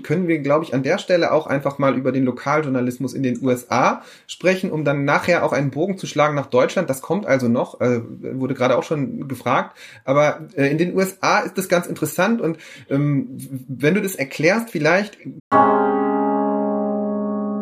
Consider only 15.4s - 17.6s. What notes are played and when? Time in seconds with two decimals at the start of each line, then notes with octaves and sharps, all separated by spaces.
15.52 C3 G#3 C#4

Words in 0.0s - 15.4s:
können wir, glaube ich, an der Stelle auch einfach mal über den Lokaljournalismus in den USA sprechen, um dann nachher auch einen Bogen zu schlagen nach Deutschland. Das kommt also noch, äh, wurde gerade auch schon gefragt. Aber äh, in den USA ist das ganz interessant und ähm, wenn du das erklärst, vielleicht